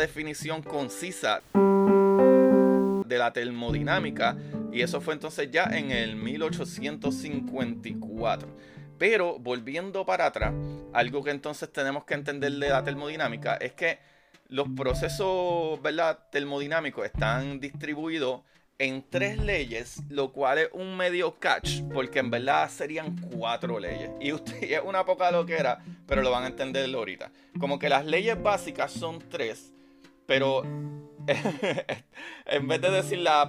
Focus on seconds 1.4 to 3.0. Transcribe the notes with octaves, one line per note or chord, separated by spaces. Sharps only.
G3
G3
C4
G3